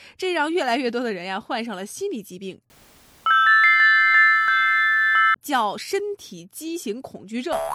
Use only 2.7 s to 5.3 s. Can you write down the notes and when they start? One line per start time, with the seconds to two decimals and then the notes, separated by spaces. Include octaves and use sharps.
3.26 E6
3.31 G6
3.46 A6
3.64 C7
3.80 A6
4.14 A6
4.48 G6
5.15 E6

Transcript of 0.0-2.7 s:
这让越来越多的人呀，患上了心理疾病。